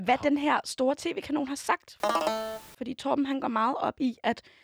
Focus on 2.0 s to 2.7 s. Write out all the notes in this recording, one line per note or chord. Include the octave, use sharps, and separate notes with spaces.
G#3
A#3
E3
D#3
A3